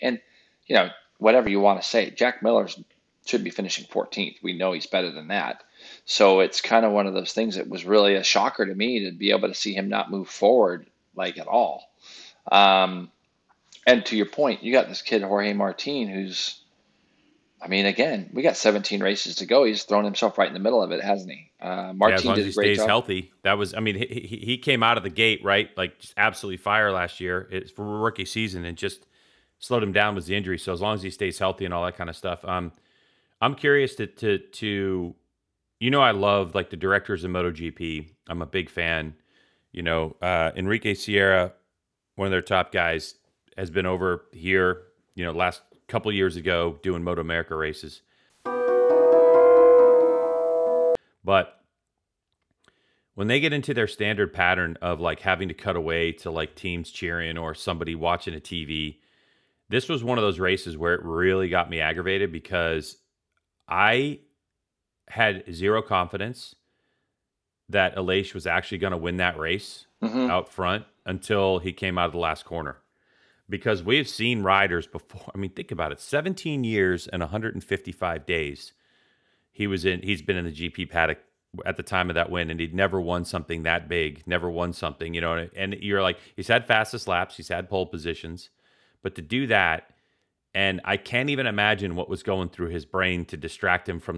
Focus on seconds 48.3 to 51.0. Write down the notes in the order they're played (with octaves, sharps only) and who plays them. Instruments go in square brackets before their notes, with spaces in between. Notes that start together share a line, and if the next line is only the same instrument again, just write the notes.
[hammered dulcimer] B3 G4
F#4
E3 D#4
E4
E3 F4
E4
B3 D#4
E4
E3
B3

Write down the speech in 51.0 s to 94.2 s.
but when they get into their standard pattern of like having to cut away to like teams cheering or somebody watching a TV, this was one of those races where it really got me aggravated because I had zero confidence that Aleix was actually going to win that race mm-hmm. out front until he came out of the last corner. Because we've seen riders before. I mean, think about it 17 years and 155 days. He was in, he's been in the GP paddock at the time of that win, and he'd never won something that big, never won something, you know. And you're like, he's had fastest laps, he's had pole positions. But to do that, and I can't even imagine what was going through his brain to distract him from